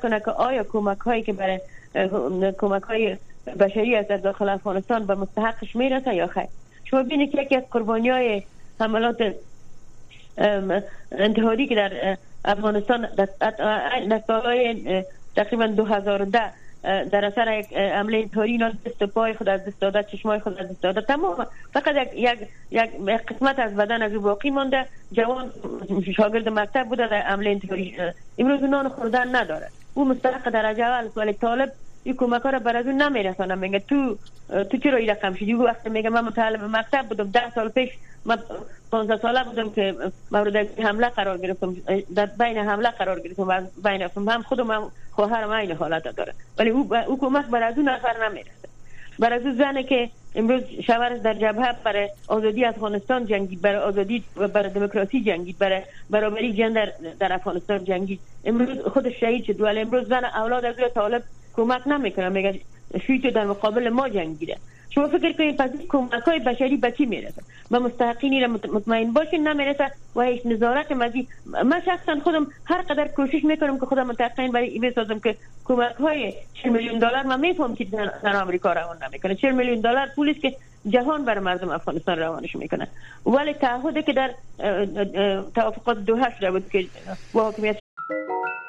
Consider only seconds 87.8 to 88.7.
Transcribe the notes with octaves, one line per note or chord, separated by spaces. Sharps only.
E6 F6
D#4 C5 D#5 B6
F#4 A#4 F#5 A#5
F6 F#6 E7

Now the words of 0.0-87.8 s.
کنه که آیا کمک هایی که برای کمک های بشری از در داخل افغانستان به مستحقش می‌رسه یا خیر شما بینید که یکی از قربانی های حملات انتحاری که در افغانستان سالهای تقریبا 2010 در اثر یک عمله انتحاری اینا دست پای خود از دست داده چشمای خود از دست داده. تمام فقط یک یک قسمت از بدن از باقی مانده. جوان شاگرد مکتب بوده در عمله انتحاری امروز نان خوردن نداره. او مستحق درجه اول ولی طالب این کمک را بر از اون نمیرسانم میگه تو تو چرا این رقم شدی؟ وقتی میگه من مطالب مکتب بودم ده سال پیش من 15 ساله بودم که مورد حمله قرار گرفتم. در بین حمله قرار گرفتم و بین هم خودم هم خواهرم این حالت داره. ولی او او کمک بر از اون نفر نمی‌رسه. بر از اون زنه که امروز شوهرش در جبهه برای آزادی افغانستان جنگید برای آزادی برای دموکراسی جنگید برای برابری جندر در افغانستان جنگید. امروز خودش شهید شد. ولی امروز زن اولاد از طالب کمک نمی‌کنه. میگه شوی در مقابل ما جنگیده. شما فکر کنید پس کمک های بشری به چی می‌رسه؟ به مستحقینی را مطمئن باشین نمی‌رسه و هیچ نظارت مزی من شخصا خودم هر قدر کوشش می‌کنم که خودم متقین برای این بسازم که کمک های 40 میلیون دلار من میفهم که در آمریکا روان نمی‌کنه. 40 میلیون دلار پولی که جهان بر مردم افغانستان روانش می‌کنه. ولی تعهدی که در توافقات دوحه شده بود که با حکومت